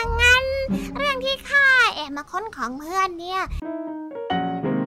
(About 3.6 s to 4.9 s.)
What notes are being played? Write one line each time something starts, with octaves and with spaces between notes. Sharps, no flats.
D#4 E4
D#4
A#4 C#5
A#1 F#3 C#4 F#5 A#6 F#7
C3 D#3 G#3 A#3 C4